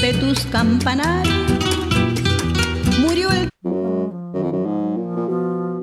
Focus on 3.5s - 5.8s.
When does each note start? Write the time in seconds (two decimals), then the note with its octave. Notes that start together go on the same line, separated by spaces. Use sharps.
3.63 F2 F#3
3.72 F#2
3.82 A#3
3.88 G#3
4.11 F3
4.34 F#2 D#3
4.43 F2
4.52 F#2
4.58 F3
4.66 G#2
4.81 F#3
4.97 A#2
5.04 F3
5.16 A#2
5.28 B2 F3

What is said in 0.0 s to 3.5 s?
de tus campanarios murió el